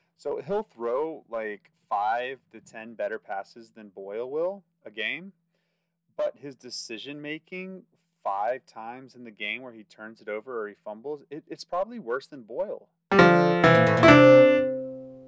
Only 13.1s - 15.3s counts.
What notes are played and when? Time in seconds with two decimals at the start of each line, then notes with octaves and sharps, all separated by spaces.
13.11 G3
13.19 D3 F3
13.64 C3 E3
13.75 A#2
13.87 A2
13.97 A#2
14.03 E4
14.08 C3 D4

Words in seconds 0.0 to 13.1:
so he'll throw like five to 10 better passes than Boyle will a game, but his decision making five times in the game where he turns it over or he fumbles, it, it's probably worse than Boyle.